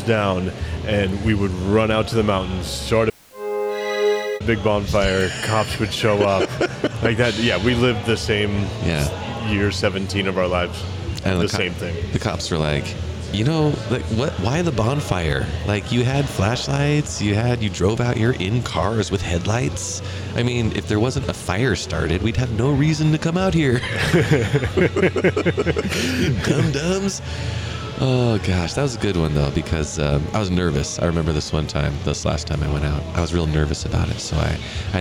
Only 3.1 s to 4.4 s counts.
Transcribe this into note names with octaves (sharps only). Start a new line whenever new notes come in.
G#3 C5
G#4 B6